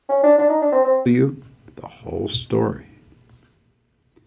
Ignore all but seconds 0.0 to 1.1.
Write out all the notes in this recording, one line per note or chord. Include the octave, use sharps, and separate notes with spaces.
C#4
D4
D4
D#4
D4
C4
C4